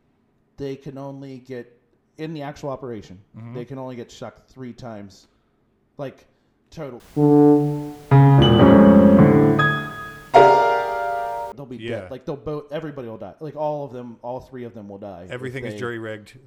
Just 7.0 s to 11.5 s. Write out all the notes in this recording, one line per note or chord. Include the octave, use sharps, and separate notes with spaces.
D3
C#3
E1 A#2 F#7
F2 G#2 G3 A3 C#4
A2 D3
D#6 G#6
G4 G#4 A#4 D5 F5 A#5